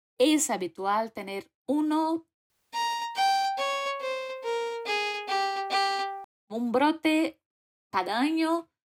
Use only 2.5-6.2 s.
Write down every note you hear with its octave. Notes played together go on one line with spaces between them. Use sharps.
A#5
G5
C#5
C5
A#4
G#4
G4
G4